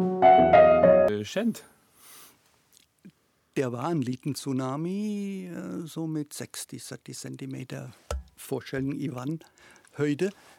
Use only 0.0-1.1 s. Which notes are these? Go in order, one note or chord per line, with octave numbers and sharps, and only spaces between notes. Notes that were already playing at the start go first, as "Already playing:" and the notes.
Already playing: F#3
E5 F#5
E2
D#5 F5
F#3 C#5 D#5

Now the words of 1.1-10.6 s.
skjedd? Det var en liten tsunami, eh, så med 60-70 cm forskjellen i vannhøyde.